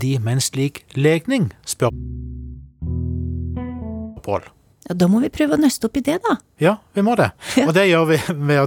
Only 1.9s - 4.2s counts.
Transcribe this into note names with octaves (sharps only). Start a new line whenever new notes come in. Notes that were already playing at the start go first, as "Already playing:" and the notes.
Already playing: C#2 B2
E2 B2
B3
A3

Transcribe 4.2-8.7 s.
Pål. Ja, Da må vi prøve å nøste opp i det, da. Ja, vi må det. Og det gjør vi ved å